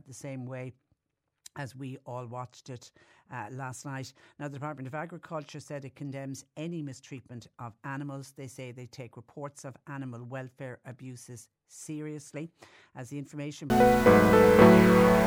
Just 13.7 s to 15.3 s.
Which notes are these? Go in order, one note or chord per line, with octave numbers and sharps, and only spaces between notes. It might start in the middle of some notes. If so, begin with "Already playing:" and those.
Already playing: B2 A3 F#5
B4
G#2 F#3 A3 B4
A4
A2 F#3 A3 B4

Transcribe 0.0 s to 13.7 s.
the same way as we all watched it uh, last night. Now, the Department of Agriculture said it condemns any mistreatment of animals. They say they take reports of animal welfare abuses seriously, as the information